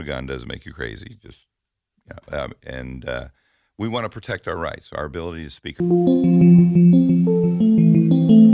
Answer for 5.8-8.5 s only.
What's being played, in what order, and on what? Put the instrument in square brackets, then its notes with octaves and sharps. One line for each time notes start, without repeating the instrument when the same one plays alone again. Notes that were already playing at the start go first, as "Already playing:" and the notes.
Already playing: [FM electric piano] F3 F4
F4
C4
F3
F3
F3
F3
C4
F3
A4
F3
A3
E3
E3
C4
A3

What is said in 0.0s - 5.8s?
gun doesn't make you crazy. Just you know, um, and uh, we want to protect our rights, our ability to speak